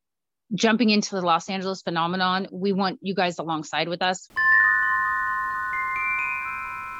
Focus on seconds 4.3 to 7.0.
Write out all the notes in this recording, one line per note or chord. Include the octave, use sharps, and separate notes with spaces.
C6 A6
A#6
D#6 F#6
C6
D#6 F#6
C6
D#6 F#6
C6 C7
D#6 F#6 D7
B5 D#7
E6 G6
B5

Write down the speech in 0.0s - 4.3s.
jumping into the Los Angeles phenomenon, we want you guys alongside with us.